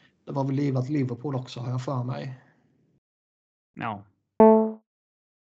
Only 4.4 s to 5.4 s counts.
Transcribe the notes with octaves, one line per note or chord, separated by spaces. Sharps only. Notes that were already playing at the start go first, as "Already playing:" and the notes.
Already playing: A3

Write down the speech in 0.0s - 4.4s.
Det var väl livat Liverpool också har jag för mig. Ja.